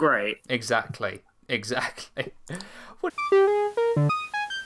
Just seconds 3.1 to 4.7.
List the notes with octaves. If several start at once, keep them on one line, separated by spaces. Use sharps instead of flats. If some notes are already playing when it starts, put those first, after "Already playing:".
D6
G4
G#4
A#4
D3
D#6
G#5
G6